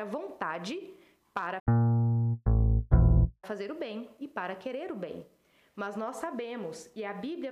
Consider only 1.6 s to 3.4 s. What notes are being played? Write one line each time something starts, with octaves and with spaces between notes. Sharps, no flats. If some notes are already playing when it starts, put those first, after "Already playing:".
A#2
A1
E1 A#1 E2